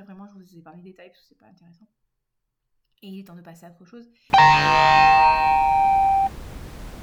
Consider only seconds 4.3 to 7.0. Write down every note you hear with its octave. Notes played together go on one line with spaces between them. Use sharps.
G5 A#5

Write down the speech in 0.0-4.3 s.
Vraiment, je vous ai parlé des détails parce que c'est pas intéressant et il est temps de passer à autre chose.